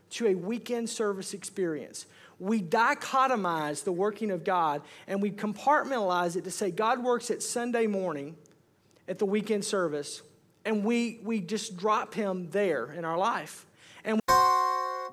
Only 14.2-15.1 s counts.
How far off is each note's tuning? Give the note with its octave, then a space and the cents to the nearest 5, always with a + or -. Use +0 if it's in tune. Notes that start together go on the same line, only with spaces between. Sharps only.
F#4 +0 C5 +0 F#5 +0